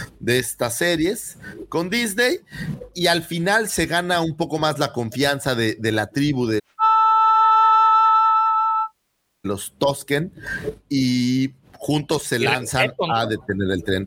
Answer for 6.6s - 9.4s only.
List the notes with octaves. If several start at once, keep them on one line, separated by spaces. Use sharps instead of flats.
A5 E6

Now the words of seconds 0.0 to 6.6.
de estas series con Disney y al final se gana un poco más la confianza de, de la tribu de